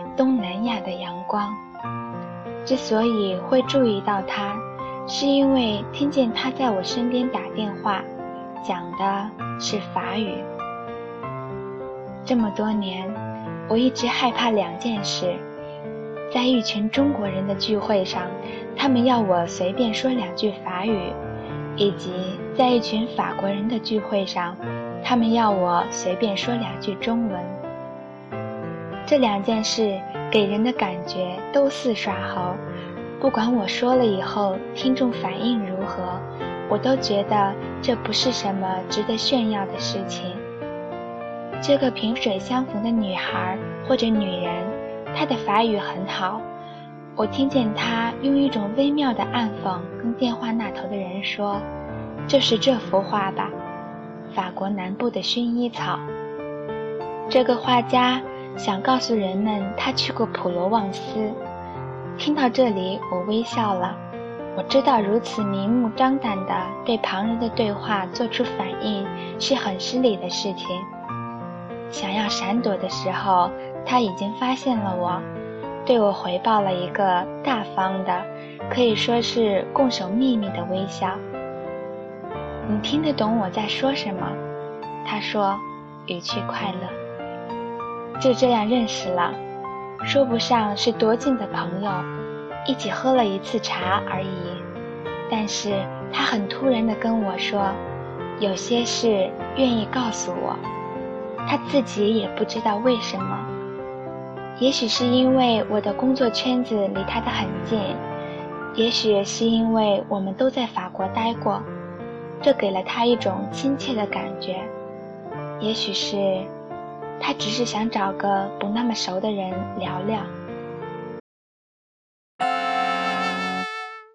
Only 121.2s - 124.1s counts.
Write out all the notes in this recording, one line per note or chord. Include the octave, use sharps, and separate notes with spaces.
F#2 C4 A4 F5 F#5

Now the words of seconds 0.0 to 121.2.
东南亚的阳光。之所以会注意到他，是因为听见他在我身边打电话，讲的是法语。这么多年，我一直害怕两件事：在一群中国人的聚会上，他们要我随便说两句法语；以及在一群法国人的聚会上，他们要我随便说两句中文。这两件事给人的感觉都似耍猴，不管我说了以后听众反应如何，我都觉得这不是什么值得炫耀的事情。这个萍水相逢的女孩或者女人，她的法语很好，我听见他用一种微妙的暗讽跟电话那头的人说：“就是这幅画吧，法国南部的薰衣草。”这个画家。想告诉人们，他去过普罗旺斯。听到这里，我微笑了。我知道如此明目张胆地对旁人的对话做出反应是很失礼的事情。想要闪躲的时候，他已经发现了我，对我回报了一个大方的，可以说是共守秘密的微笑。你听得懂我在说什么？他说，语气快乐。就这样认识了，说不上是多近的朋友，一起喝了一次茶而已。但是他很突然地跟我说，有些事愿意告诉我，他自己也不知道为什么。也许是因为我的工作圈子离他的很近，也许是因为我们都在法国待过，这给了他一种亲切的感觉。也许是。他只是想找个不那么熟的人聊聊。